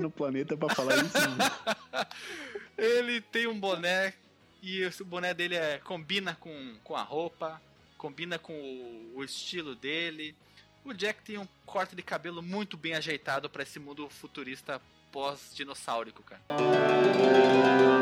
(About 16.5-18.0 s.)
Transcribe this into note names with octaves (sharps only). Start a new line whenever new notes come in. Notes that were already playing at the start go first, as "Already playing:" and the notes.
Already playing: D3 B3 D5
B2
A3 E5
B2
G3
G5
C3 F5
C3 E5
F5
C3 B4
B3 C5
C3 D5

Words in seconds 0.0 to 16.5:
no planeta pra falar isso. Ele tem um boné e esse boné dele é, combina com, com a roupa, combina com o, o estilo dele. O Jack tem um corte de cabelo muito bem ajeitado para esse mundo futurista pós-dinossáurico, cara.